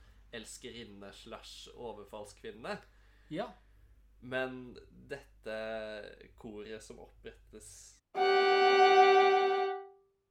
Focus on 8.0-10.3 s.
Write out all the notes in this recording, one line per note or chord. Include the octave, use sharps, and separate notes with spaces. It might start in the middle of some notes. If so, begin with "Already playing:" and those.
G4 F#5